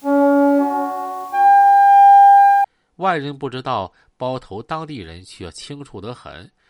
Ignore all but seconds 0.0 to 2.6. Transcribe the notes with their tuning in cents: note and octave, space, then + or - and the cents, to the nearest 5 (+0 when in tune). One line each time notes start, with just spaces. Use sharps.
C#4 +35
F#4 +0
G5 +35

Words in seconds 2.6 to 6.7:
外人不知道，包头当地人却清楚得很。